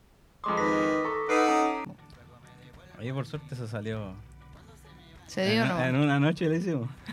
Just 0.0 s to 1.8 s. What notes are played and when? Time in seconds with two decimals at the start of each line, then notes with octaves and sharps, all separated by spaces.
0.44 F2 G#3 C6 D6 D#6
0.57 D#3 B4 A#6 B6
1.04 A4 A#5 C#6
1.29 D#4 A4 B4 F#5 C7 D7
1.48 C#4 A#5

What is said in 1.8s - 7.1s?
po. Oye, por suerte se salió... ¿Se dio en, no? en una noche lo hicimos.